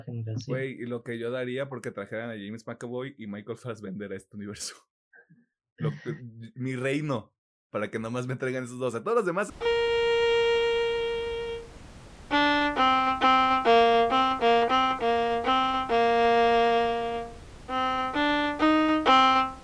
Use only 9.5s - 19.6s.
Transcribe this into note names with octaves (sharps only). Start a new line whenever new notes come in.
A#4
D4
C4
C4
A#3
C4
A#3
C4
A#3
C4
A#3
C4
D4
D#4
C4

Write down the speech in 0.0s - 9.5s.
generación. Güey, y lo que yo daría porque trajeran a James McAvoy y Michael Fassbender a este universo. mi reino, para que nomás me traigan esos dos. A todos los demás